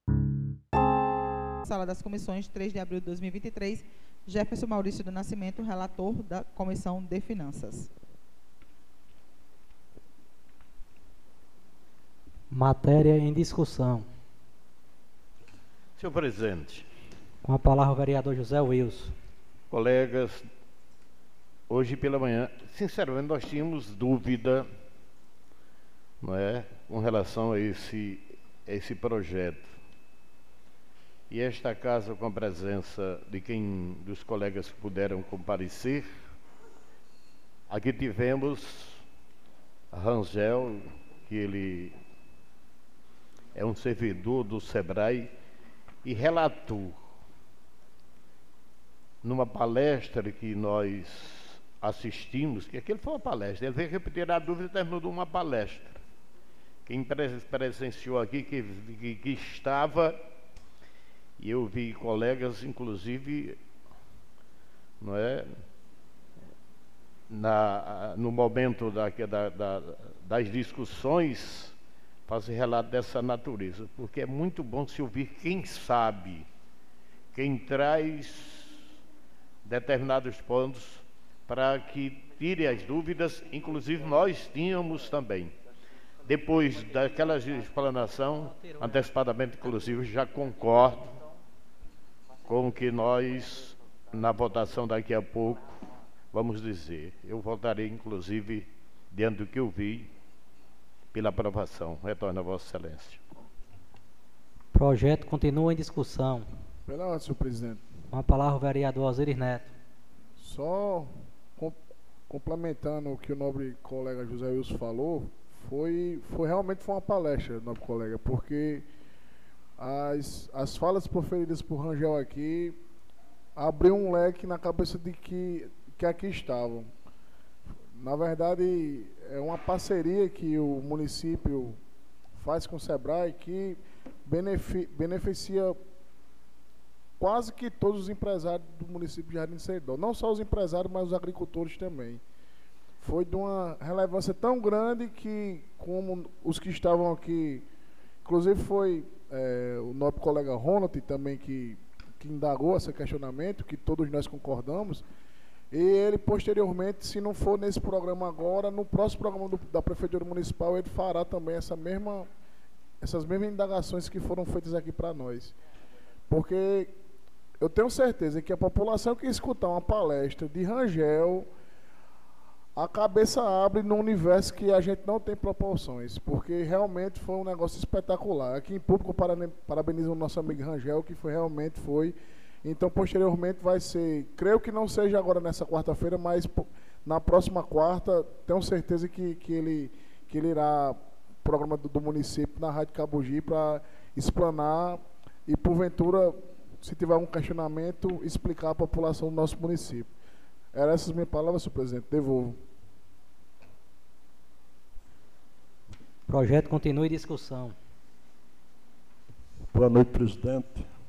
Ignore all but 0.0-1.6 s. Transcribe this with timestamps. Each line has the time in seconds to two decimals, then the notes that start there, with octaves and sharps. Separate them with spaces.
0.08 C#2 G#2
0.73 C#2 C4 G#4 A5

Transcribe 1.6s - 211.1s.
Sala das Comissões, 3 de abril de 2023. Jefferson Maurício do Nascimento, relator da Comissão de Finanças. Matéria em discussão. Senhor presidente. Com a palavra o vereador José Wilson. Colegas, hoje pela manhã, sinceramente, nós tínhamos dúvida não é, com relação a esse, a esse projeto. E esta casa, com a presença de quem dos colegas que puderam comparecer, aqui tivemos Rangel, que ele é um servidor do SEBRAE e relatou numa palestra que nós assistimos, que aquele foi uma palestra, ele veio repetir a dúvida e terminou de uma palestra. Quem presenciou aqui, que, que, que estava, e eu vi colegas, inclusive, não é? Na, no momento da, da, da, das discussões, fazer relato dessa natureza, porque é muito bom se ouvir quem sabe, quem traz determinados pontos para que tire as dúvidas, inclusive nós tínhamos também. Depois daquela explanação, antecipadamente, inclusive, já concordo com o que nós, na votação daqui a pouco, vamos dizer. Eu votarei, inclusive, diante do que eu vi, pela aprovação. Retorno a Vossa Excelência. Projeto continua em discussão. Pela ordem, senhor presidente. Com a palavra o vereador Osiris Neto. Só com, complementando o que o nobre colega José Wilson falou, foi, foi realmente foi uma palestra, nobre colega, porque as, as falas proferidas por Rangel aqui abriu um leque na cabeça de que, que aqui estavam. Na verdade, é uma parceria que o município faz com o SEBRAE que beneficia, quase que todos os empresários do município de Jardim Seridó. Não só os empresários, mas os agricultores também. Foi de uma relevância tão grande que, como os que estavam aqui, inclusive foi é, o nosso colega Ronald também que, que indagou esse questionamento, que todos nós concordamos, e ele, posteriormente, se não for nesse programa agora, no próximo programa do, da Prefeitura Municipal, ele fará também essa mesma, essas mesmas indagações que foram feitas aqui para nós. Porque eu tenho certeza que a população que escutar uma palestra de Rangel, a cabeça abre no universo que a gente não tem proporções, porque realmente foi um negócio espetacular. Aqui em público parabenizo o nosso amigo Rangel, que foi realmente foi então, posteriormente vai ser, creio que não seja agora nessa quarta-feira, mas na próxima quarta, tenho certeza que, que, ele, que ele irá programa do, do município na Rádio Cabugi para explanar e, porventura, se tiver um questionamento, explicar à população do nosso município. Eram essas minhas palavras, senhor presidente. Devolvo. Projeto continua em discussão. Boa noite, presidente.